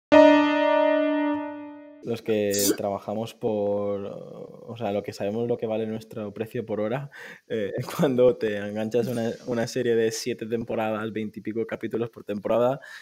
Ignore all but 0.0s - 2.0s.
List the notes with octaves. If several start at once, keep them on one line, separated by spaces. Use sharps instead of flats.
D4 D#5 A#5